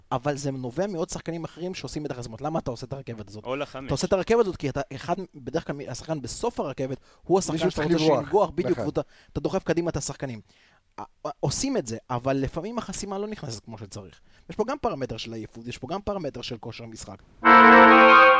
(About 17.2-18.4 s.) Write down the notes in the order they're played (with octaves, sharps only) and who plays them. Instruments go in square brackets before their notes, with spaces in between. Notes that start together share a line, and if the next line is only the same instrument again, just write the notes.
[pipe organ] A#3 E4 A4 A#4 C5 F#5
C5 G5 C#6 D#6 F6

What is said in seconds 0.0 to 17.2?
אבל זה נובע מעוד שחקנים אחרים שעושים את החסימות. למה אתה עושה את הרכבת הזאת? או לחמש. אתה עושה את הרכבת הזאת כי אתה אחד, בדרך כלל השחקן בסוף הרכבת, הוא השחקן שאתה רוצה. שינגוח, בדיוק, נכון. ואתה אתה דוחף קדימה את השחקנים. עושים את זה, אבל לפעמים החסימה לא נכנסת כמו שצריך. יש פה גם פרמטר של עייפות, יש פה גם פרמטר של כושר משחק.